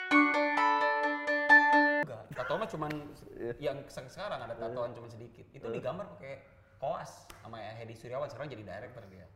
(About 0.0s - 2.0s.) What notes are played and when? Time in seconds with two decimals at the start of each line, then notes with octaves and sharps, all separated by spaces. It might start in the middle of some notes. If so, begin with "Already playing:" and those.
Already playing: F#4
0.11 D4 C#6
0.34 D4
0.57 A4 B5
0.81 D4
1.03 D4
1.27 D4
1.49 D4 A5
1.73 D4